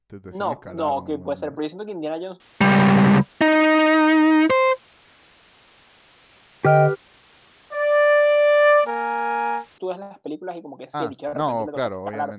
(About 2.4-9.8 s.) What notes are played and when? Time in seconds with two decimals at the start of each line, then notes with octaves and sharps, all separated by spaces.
2.61 C#2 G3
3.41 D#4
4.50 C5
6.65 D3 G4 B4 D#5 G5 F6
7.74 D5
8.87 A#3 A#4 G#5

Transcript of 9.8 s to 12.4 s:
tú ves las películas y como que sí, Ah, no, claro, escalar, obviamente.